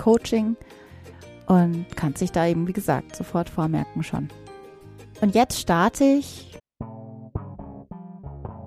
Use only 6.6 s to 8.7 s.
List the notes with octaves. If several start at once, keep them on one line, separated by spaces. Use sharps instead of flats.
A2 C3
G2 C#3 F#3 G#3
D1 C#2 G3 C#4
F3 G3
C#2 C#3
F2 A2 C#3 G3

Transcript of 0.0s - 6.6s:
Coaching und kannst dich da eben, wie gesagt, sofort vormerken schon. Und jetzt starte ich